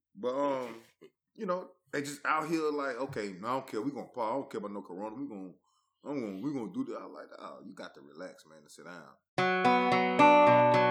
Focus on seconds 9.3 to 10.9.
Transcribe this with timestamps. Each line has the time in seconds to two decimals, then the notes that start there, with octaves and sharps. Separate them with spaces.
9.38 F#3
9.65 B3
9.92 F#3
10.19 D4
10.47 B2
10.74 F#3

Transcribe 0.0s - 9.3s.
But um, you know, they just out here like, okay, no, I don't care. We gonna pause. I don't care about no corona. We gonna, I'm gonna, we gonna do that. I'm like, oh, you got to relax, man, and sit down.